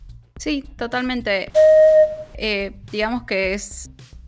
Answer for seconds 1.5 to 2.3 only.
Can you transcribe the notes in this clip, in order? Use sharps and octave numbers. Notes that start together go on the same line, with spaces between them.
D#5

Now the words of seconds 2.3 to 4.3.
Eh, digamos que es.